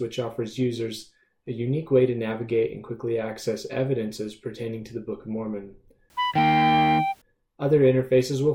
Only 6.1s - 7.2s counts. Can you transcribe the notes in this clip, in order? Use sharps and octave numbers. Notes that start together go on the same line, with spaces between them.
B5
D#3 A#3 G5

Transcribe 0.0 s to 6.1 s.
which offers users a unique way to navigate and quickly access evidences pertaining to the Book of Mormon.